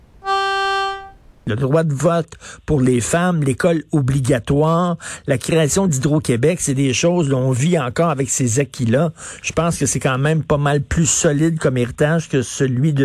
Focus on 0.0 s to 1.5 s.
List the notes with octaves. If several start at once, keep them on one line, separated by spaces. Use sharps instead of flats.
G4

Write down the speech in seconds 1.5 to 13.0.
Le droit de vote pour les femmes, l'école obligatoire, la création d'Hydro-Québec, c'est des choses dont on vit encore avec ces acquis-là. Je pense que c'est quand même pas mal plus solide comme héritage que celui de